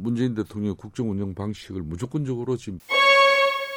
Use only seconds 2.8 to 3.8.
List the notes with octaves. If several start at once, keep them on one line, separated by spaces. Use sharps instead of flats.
C#5 C#6